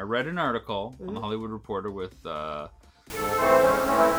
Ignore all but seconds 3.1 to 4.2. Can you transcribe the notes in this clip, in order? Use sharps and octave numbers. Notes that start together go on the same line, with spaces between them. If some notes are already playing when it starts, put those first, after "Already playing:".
G#2 A4
E3 A3 C4 C5
G#2 C#4
C4
E3 A3 C4 C#4
E4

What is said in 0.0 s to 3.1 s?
I read an article on the. Hollywood Reporter with, uh,